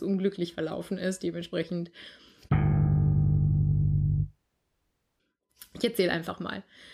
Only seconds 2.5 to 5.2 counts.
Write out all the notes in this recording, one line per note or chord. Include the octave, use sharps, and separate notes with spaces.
G1 D#2 A2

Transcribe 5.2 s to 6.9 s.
Ich erzähle einfach mal.